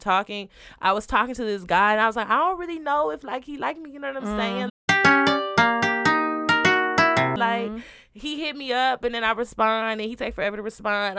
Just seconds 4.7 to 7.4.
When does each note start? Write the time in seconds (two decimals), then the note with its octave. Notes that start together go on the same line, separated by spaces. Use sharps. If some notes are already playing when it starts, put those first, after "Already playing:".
4.89 G4
5.05 C#4
5.27 D5
5.58 A#3
5.82 G4
6.05 D#4
6.49 A#4
6.65 F#4
6.98 E4
7.17 C3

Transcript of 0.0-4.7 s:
talking, I was talking to this guy and I was like, I don't really know if like he liked me. You know what I'm saying?